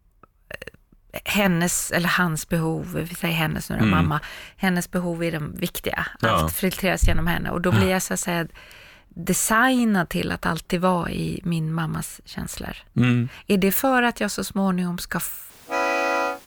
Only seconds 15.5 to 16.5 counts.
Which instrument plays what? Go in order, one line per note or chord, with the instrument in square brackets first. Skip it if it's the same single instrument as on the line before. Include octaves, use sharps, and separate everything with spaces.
[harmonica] B3 C#4 E4